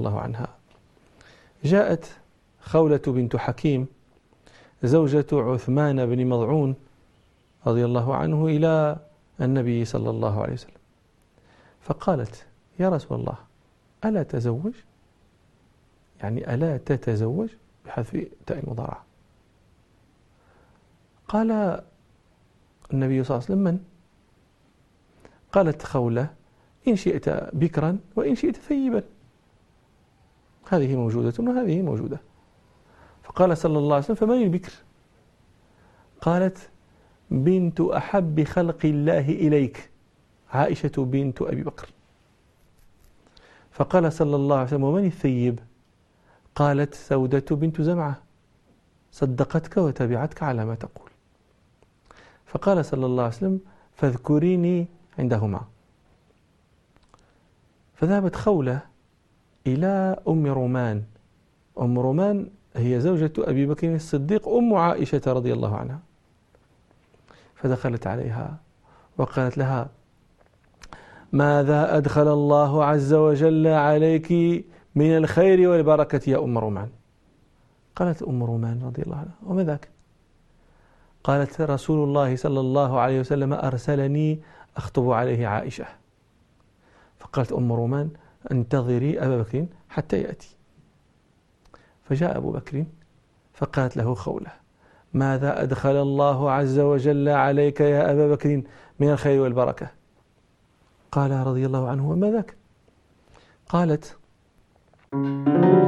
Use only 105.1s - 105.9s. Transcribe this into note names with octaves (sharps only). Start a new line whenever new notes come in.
C#3
D3
F3
F#3
G3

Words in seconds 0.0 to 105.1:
الله عنها جاءت خولة بنت حكيم زوجة عثمان بن مضعون رضي الله عنه إلى النبي صلى الله عليه وسلم. فقالت يا رسول الله ألا تزوج؟ يعني ألا تتزوج بحذف تاء المضارعة. قال النبي صلى الله عليه وسلم من؟ قالت خولة إن شئت بكرا وإن شئت ثيبا. هذه موجودة وهذه موجودة. فقال صلى الله عليه وسلم فمن البكر؟ قالت بنت أحب خلق الله إليك عائشة بنت أبي بكر. فقال صلى الله عليه وسلم ومن الثيب؟ قالت سودة بنت زمعة صدقتك وتبعتك على ما تقول. فقال صلى الله عليه وسلم فاذكريني عندهما. فذهبت خولة إلى أم رومان. أم رومان هي زوجة أبي بكر الصديق أم عائشة رضي الله عنها. فدخلت عليها وقالت لها ماذا أدخل الله عز وجل عليك من الخير والبركة يا أم رومان؟ قالت أم رومان رضي الله عنها وما ذاك؟ قالت رسول الله صلى الله عليه وسلم أرسلني أخطب عليه عائشة. فقالت أم رومان انتظري أبا بكر حتى يأتي. فجاء أبو بكر فقالت له خولة ماذا أدخل الله عز وجل عليك يا أبا بكر من الخير والبركة؟ قال رضي الله عنه وما ذاك؟ قالت